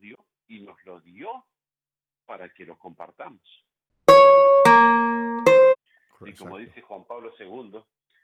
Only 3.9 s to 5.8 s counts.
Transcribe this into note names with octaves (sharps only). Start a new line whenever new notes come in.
C#5
A#3
C5